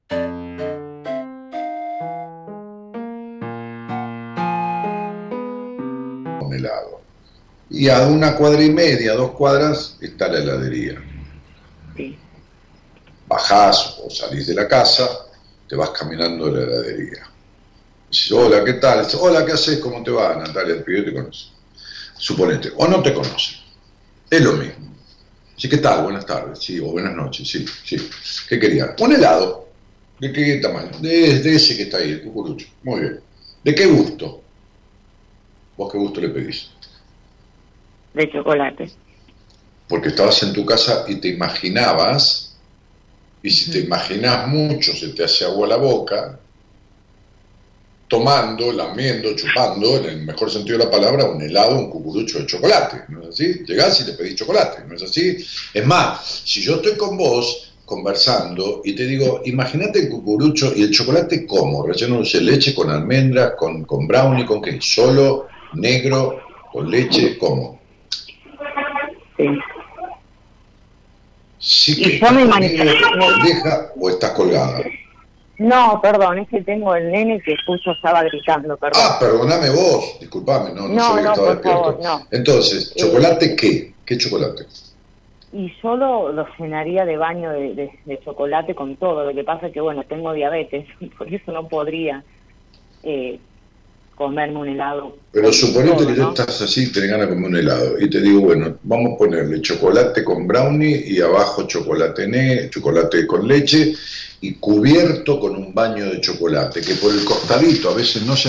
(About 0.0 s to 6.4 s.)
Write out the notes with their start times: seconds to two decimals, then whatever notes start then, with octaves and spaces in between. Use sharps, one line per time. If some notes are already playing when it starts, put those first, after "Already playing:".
0.10 F2 D5
0.58 D3 D#5
1.05 C4 E5
1.52 D#4 F5
2.00 E3
2.47 G#3
2.94 A#3
3.41 A#2
3.89 A#2 F#5
4.37 F3 G#5
4.84 G#3
5.31 B3
5.79 C3
6.25 E3